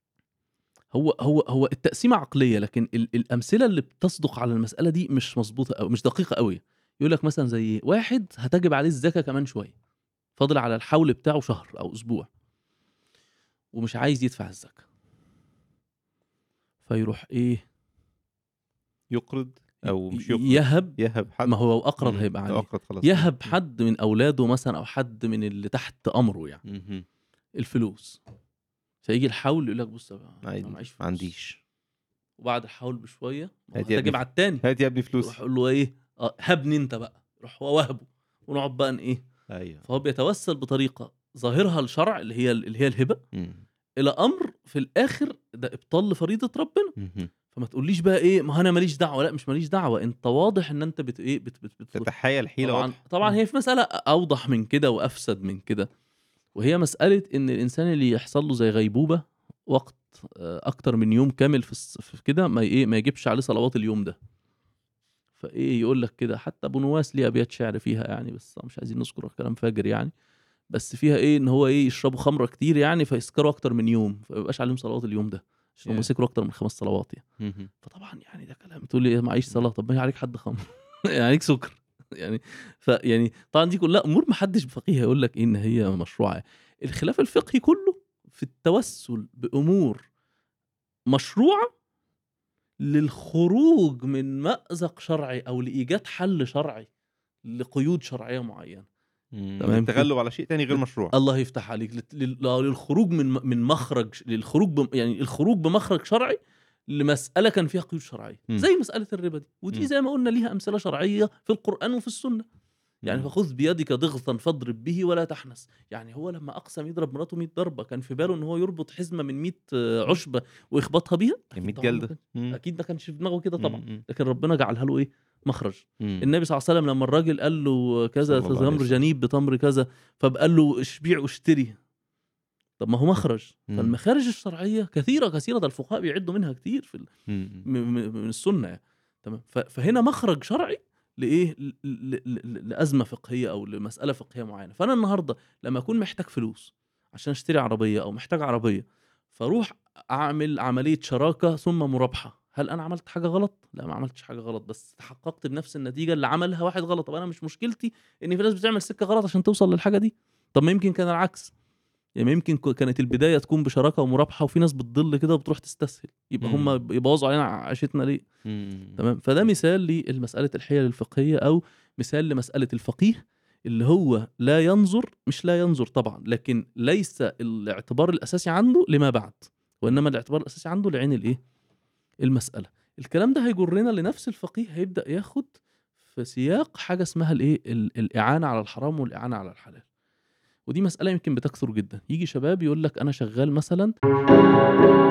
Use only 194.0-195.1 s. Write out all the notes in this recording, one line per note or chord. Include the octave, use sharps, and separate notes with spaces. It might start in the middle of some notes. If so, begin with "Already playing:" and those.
C#3
E3 G3 C#4
C#3
E3 G3 C#4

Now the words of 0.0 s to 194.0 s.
هو هو هو التقسيمه عقلية لكن ال الأمثلة اللي بتصدق على المسألة دي مش مظبوطة أو مش دقيقة قوي يقول لك مثلا زي واحد هتجب عليه الزكاة كمان شوية فاضل على الحول بتاعه شهر أو أسبوع ومش عايز يدفع الزكاة. فيروح إيه؟ يقرض أو مش يقرض. يهب. يهب حد. ما هو اقرض. هيبقى عليه. أقرض خلاص. يهب حد من أولاده مثلا أو حد من اللي تحت أمره يعني. الفلوس. فيجي الحول يقول لك بص يا بقى، أنا معيش فلوس. ما عنديش. وبعد الحول بشوية هات يا ابني على التاني. هات يا ابني فلوس. يروح يقول له إيه؟ آه هبني أنت بقى. روح هو وهبه. ونقعد بقى إيه؟ أيوه. فهو بيتوسل بطريقة ظاهرها الشرع اللي هي اللي هي الهبة. مم. إلى أمر في الآخر ده ابطال لفريضة ربنا. مم. فما تقوليش بقى إيه ما هو أنا ماليش دعوة. لا مش ماليش دعوة. أنت واضح إن أنت بت إيه بت بت بت تتحايل حيلة طبعا. طبعا هي في مسألة أوضح من كده وأفسد من كده. وهي مسألة إن الإنسان اللي يحصل له زي غيبوبة وقت آه، أكتر من يوم كامل في, كده ما إيه ما يجيبش عليه صلوات اليوم ده. فإيه يقول لك كده؟ حتى أبو نواس ليه أبيات شعر فيها يعني بس مش عايزين نذكر كلام فاجر يعني. بس فيها إيه؟ إن هو إيه يشربوا خمرة كتير يعني فيسكروا أكتر من يوم فما يبقاش عليهم صلوات اليوم ده. عشان هم. سكروا أكتر من خمس صلوات يعني. فطبعا يعني ده كلام. تقول لي إيه؟ معيش صلاة. طب ما عليك حد خمر. يعني عليك سكر. يعني فيعني طبعا دي كلها امور ما حدش فقيه هيقول لك إن هي مشروعة الخلاف الفقهي كله في التوسل بأمور مشروعة للخروج من مأزق شرعي أو لإيجاد حل شرعي لقيود شرعية معينة. تمام. التغلب على شيء تاني غير مشروع الله يفتح عليك للخروج من من مخرج للخروج بم يعني الخروج بمخرج شرعي لمسألة كان فيها قيود شرعية مم. زي مسألة الربا دي ودي مم. زي ما قلنا ليها أمثلة شرعية في القرآن وفي السنة يعني. فخذ بيدك ضغطا فاضرب به ولا تحنس يعني هو لما اقسم يضرب مراته 100 ضربة كان في باله إن هو يربط حزمة من 100 عشبة ويخبطها بيها يعني 100 طبعاً ما جلده. أكيد ما كانش في دماغه كده طبعا. لكن ربنا جعلها له إيه مخرج مم. النبي صلى الله عليه وسلم لما الراجل قال له كذا تمر. جنيب بتمر كذا فقال له اشبيع واشتري طب ما هو مخرج. فالمخارج الشرعية كثيرة كثيرة ده الفقهاء بيعدوا منها كتير في من السنة يعني. تمام. فهنا مخرج شرعي لإيه؟ لأزمة فقهية أو لمسألة فقهية معينة. فأنا النهارده لما أكون محتاج فلوس عشان أشتري عربية أو محتاج عربية فأروح أعمل عملية شراكة ثم مرابحه هل أنا عملت حاجة غلط؟ لا ما عملتش حاجة غلط بس تحققت بنفس النتيجة اللي عملها واحد غلط. طب أنا مش مشكلتي إن في ناس بتعمل سكة غلط عشان توصل للحاجة دي؟ طب ما يمكن كان العكس. يعني يمكن كانت البداية تكون بشراكة ومرابحة وفي ناس بتضل كده وبتروح تستسهل. يبقى. هم يبوظوا علينا عيشتنا ليه؟ مم. تمام؟ فده مثال لمسألة الحيل الفقهية أو مثال لمسألة الفقيه اللي هو لا ينظر مش لا ينظر طبعا لكن ليس الاعتبار الأساسي عنده لما بعد وإنما الاعتبار الأساسي عنده لعين الإيه؟ المسألة. الكلام ده هيجرنا لنفس الفقيه هيبدأ ياخد في سياق حاجة اسمها الإيه؟ ال- الإعانة على الحرام والإعانة على الحلال. ودي مسألة يمكن بتكثر جدا. يجي شباب يقول لك أنا شغال مثلا